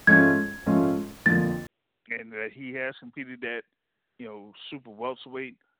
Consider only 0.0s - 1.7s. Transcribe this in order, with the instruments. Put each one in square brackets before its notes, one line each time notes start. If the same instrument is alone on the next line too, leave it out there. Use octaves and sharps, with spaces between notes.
[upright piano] G#2 F3 A3 C#4 F4 [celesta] G#6
[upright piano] G#2 F3 A3 C#4 F4
[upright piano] F2 D3 F3 A#3 [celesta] A6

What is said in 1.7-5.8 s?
and that he has competed at you know super welterweight.